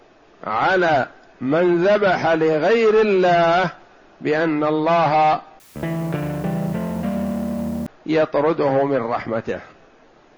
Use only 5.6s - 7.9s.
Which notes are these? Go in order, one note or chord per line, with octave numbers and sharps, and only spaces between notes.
D2
E3
D2
D3 F3
D2
C#3 E3 G3
E2
F3 A3
E2
G3 A#3
E2
E2
E2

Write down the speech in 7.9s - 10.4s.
يطرده من رحمته.